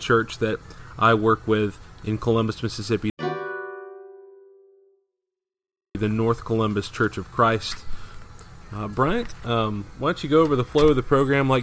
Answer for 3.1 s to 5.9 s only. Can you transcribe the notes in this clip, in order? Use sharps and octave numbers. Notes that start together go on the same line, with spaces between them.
F#4 G4 B4 D5